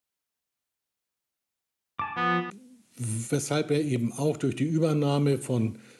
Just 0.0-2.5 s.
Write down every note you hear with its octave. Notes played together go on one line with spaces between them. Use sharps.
G#5 A5 D6
F3 B3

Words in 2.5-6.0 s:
weshalb er eben auch durch die Übernahme von